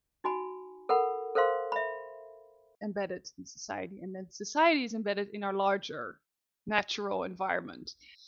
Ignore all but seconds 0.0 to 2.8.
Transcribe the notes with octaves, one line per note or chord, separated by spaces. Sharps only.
D#4 F#4 G#5 B5
A4 A#4 F#5 B5
A4 A#4 C5 F5 C6
E5 B5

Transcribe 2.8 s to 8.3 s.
embedded in society, and then society is embedded in our larger natural environment.